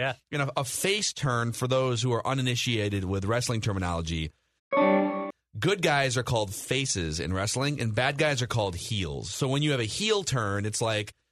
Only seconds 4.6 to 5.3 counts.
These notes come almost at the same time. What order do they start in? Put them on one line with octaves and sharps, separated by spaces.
C#5 D4 G3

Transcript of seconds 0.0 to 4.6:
yeah. you know, a face turn for those who are uninitiated with wrestling terminology.